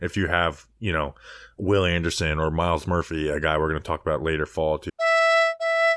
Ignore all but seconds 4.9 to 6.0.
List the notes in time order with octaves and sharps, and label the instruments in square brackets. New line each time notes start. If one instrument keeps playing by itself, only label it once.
[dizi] E5
E5